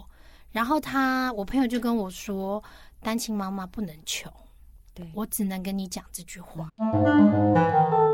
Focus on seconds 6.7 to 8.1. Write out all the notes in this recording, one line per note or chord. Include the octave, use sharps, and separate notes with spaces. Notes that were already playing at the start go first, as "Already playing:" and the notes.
A3
G#2
D4
G#3
G#2
E3
D#3
A4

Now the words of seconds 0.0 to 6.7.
哦、然后他，我朋友就跟我说，单亲妈妈不能穷。对，我只能跟你讲这句话。